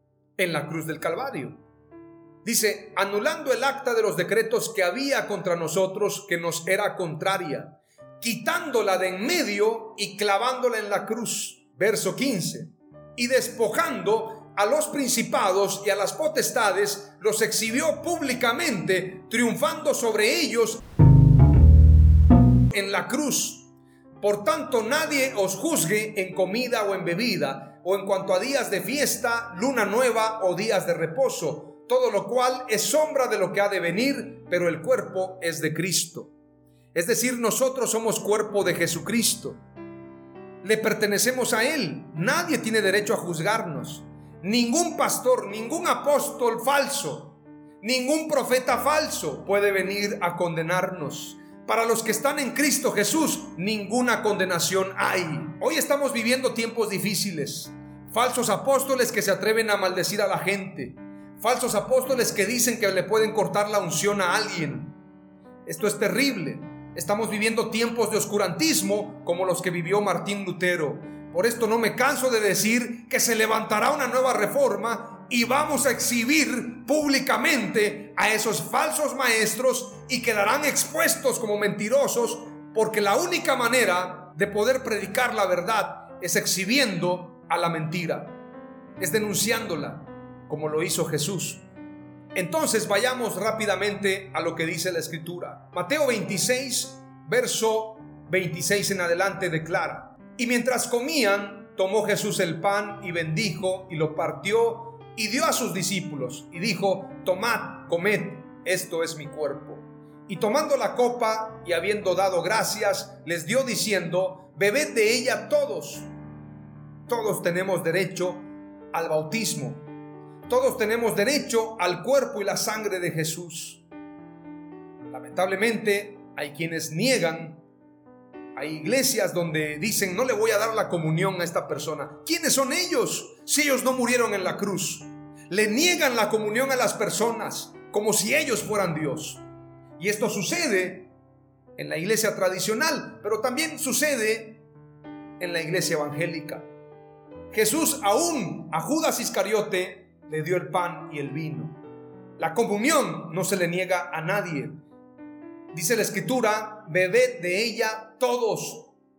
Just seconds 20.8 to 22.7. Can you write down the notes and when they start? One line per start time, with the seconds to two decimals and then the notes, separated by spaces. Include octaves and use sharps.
20.99 G#1 C3 D#3
21.39 D2 C#3
21.53 A#1 D#2
22.30 B1 F3 A#3 B3